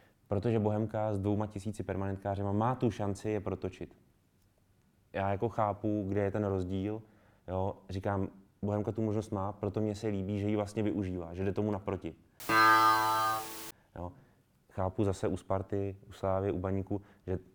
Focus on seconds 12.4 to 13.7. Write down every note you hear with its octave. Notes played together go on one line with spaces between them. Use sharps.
A2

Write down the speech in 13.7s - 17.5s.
Jo. Chápu zase u Sparty, u Slávy, u Baníku, že